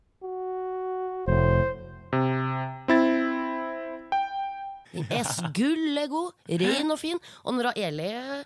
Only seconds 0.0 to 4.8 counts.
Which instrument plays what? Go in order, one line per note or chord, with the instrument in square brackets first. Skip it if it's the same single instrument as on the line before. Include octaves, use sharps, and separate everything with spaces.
[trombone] F#4
[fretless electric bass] F1 [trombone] A2 [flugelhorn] C5
[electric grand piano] C3
C4 E4 A6
G5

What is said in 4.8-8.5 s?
Den er gullegod, ren og fin. Og når Eli